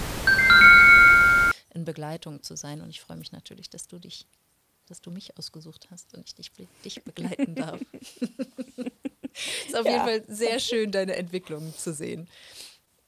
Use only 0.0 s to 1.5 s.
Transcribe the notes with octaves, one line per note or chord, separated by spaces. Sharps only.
G6
C7
F6
C#7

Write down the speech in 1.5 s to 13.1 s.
in Begleitung zu sein. Und ich freue mich natürlich, dass du dich, dass du mich ausgesucht hast und ich dich, dich begleiten darf. Es ist auf ja. jeden Fall sehr schön, deine Entwicklung zu sehen.